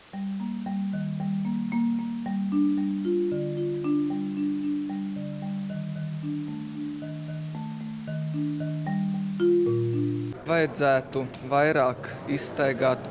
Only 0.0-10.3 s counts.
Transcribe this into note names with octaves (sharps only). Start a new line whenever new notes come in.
G3
A#3
G3
D#3
G3
A#3
A#3
A#3
G3
D4
G3
F4
D3
F4
D4
G3
D4
D4
G3
D3
G3
D#3
D#3
D4
A3
D4
D#3
D#3
A3
A3
D#3
D4
D#3
G3
G3
F4
A#2
D4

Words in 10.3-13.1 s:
Vajadzētu vairāk izstaigāt